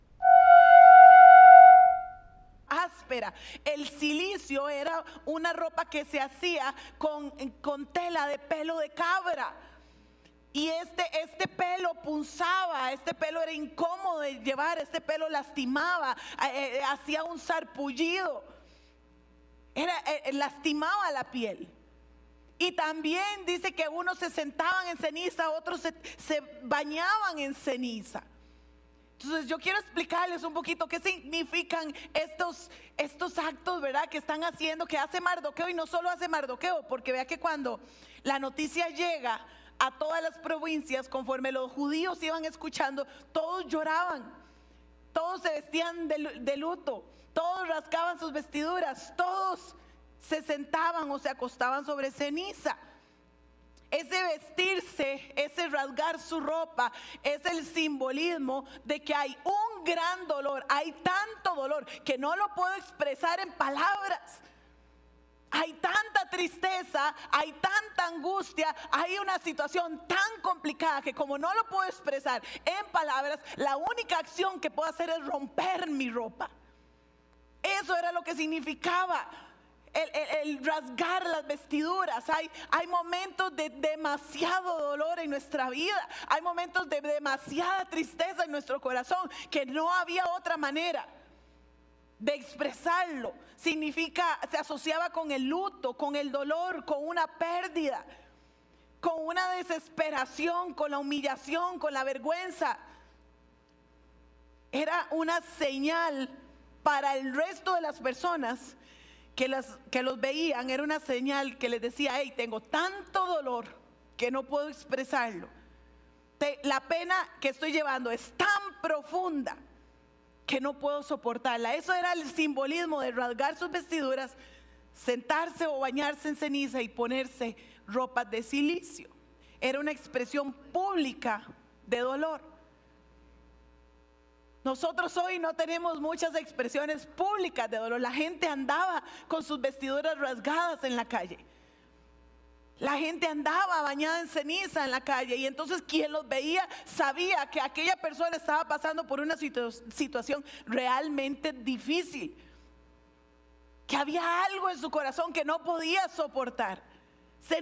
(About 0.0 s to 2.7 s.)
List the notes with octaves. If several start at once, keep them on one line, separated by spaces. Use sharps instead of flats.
F5 F#5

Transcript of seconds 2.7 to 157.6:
áspera. El silicio era una ropa que se hacía con, con tela de pelo de cabra. Y este, este pelo punzaba, este pelo era incómodo de llevar, este pelo lastimaba, eh, eh, hacía un sarpullido era, eh, lastimaba la piel. Y también dice que unos se sentaban en ceniza, otros se, se bañaban en ceniza. Entonces yo quiero explicarles un poquito qué significan estos, estos actos, ¿verdad? Que están haciendo, que hace Mardoqueo y no solo hace Mardoqueo, porque vea que cuando la noticia llega a todas las provincias, conforme los judíos iban escuchando, todos lloraban, todos se vestían de, de luto, todos rascaban sus vestiduras, todos se sentaban o se acostaban sobre ceniza. Ese vestirse, ese rasgar su ropa, es el simbolismo de que hay un gran dolor, hay tanto dolor que no lo puedo expresar en palabras. Hay tanta tristeza, hay tanta angustia, hay una situación tan complicada que como no lo puedo expresar en palabras, la única acción que puedo hacer es romper mi ropa. Eso era lo que significaba el, rasgar las vestiduras. Hay, hay momentos de demasiado dolor en nuestra vida. Hay momentos de demasiada tristeza en nuestro corazón que no había otra manera de expresarlo. Significa, se asociaba con el luto, con el dolor, con una pérdida, con una desesperación, con la humillación, con la vergüenza. Era una señal para el resto de las personas que, las, que los veían, era una señal que les decía, hey, tengo tanto dolor que no puedo expresarlo. la pena que estoy llevando es tan profunda que no puedo soportarla. Eso era el simbolismo de rasgar sus vestiduras, sentarse o bañarse en ceniza y ponerse ropas de silicio. Era una expresión pública de dolor. Nosotros hoy no tenemos muchas expresiones públicas de dolor. La gente andaba con sus vestiduras rasgadas en la calle. La gente andaba bañada en ceniza en la calle y entonces quien los veía sabía que aquella persona estaba pasando por una situación realmente difícil. Que había algo en su corazón que no podía soportar. Se